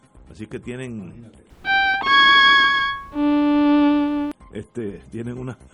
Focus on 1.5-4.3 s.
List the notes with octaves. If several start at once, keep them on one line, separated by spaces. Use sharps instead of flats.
G5
C#6 G#6
D4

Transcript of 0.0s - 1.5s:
Así que tienen